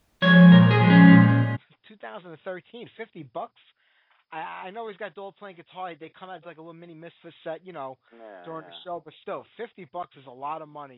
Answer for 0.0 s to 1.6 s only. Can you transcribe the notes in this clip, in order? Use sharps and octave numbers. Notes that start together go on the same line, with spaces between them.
F3 G#3 C#5
A#2 A#4
G#4
F3 G#3
C#4
A#2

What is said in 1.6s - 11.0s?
2013, 50 bucks. I I know he's got Doyle playing guitar. They come out as like a little mini misfit set, you know, Yeah, during the show. But still, 50 bucks is a lot of money.